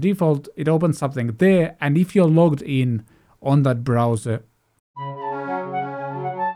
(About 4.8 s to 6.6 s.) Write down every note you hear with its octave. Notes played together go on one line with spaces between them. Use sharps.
C#3 B5
C#3 B5
A5
C#4
F#3 F#5
C#3
F#5
C#4
C#3 G#5
A5
F#3
F#5
F#3
A5